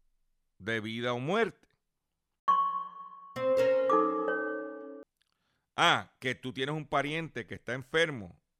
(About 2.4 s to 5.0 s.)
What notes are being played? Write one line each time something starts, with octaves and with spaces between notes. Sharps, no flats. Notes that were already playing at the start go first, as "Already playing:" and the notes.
C6 C#6
C4
C#4 A#4 C5
D#4 A4 D6
C#5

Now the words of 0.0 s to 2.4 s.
de vida o muerte.